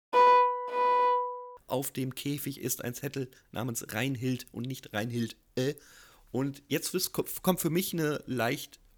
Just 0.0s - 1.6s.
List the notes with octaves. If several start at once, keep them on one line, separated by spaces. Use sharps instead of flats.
B4
B4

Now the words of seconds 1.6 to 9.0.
Auf dem Käfig ist ein Zettel namens Reinhild und nicht Reinhild. Äh. Und jetzt kommt für mich eine leicht